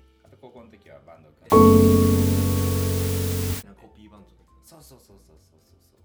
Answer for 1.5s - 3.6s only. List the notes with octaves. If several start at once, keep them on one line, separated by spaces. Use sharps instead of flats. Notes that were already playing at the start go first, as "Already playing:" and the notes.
F#1 A3 B3 A4 C#6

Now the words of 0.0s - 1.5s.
あと高校の時はバンド組んで。